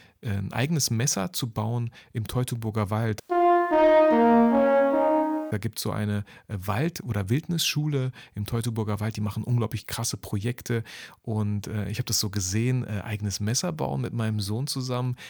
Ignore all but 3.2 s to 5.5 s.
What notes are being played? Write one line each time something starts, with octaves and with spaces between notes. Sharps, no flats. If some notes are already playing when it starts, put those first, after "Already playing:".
F4
D#4
A#3
C#4
D#4